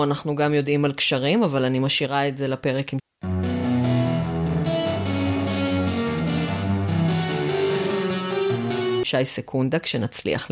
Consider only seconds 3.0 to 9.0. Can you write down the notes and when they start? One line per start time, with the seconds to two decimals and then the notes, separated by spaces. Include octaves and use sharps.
3.23 F#2
3.43 B3
3.64 B2
3.84 E4
4.05 E2
4.24 E2
4.46 D3
4.66 E4
4.85 G2
5.06 C#4
5.27 G2
5.47 C#4
5.67 F#2
5.87 A#3
6.07 E2
6.27 D4
6.48 G2
6.69 G2
6.88 E3
7.08 F#4
7.29 D3
7.49 G4
7.70 F#3
7.90 F#3
8.10 F#3
8.31 G4
8.50 A#2
8.70 F#4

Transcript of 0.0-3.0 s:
אנחנו גם יודעים על קשרים, אבל אני משאירה את זה לפרק עם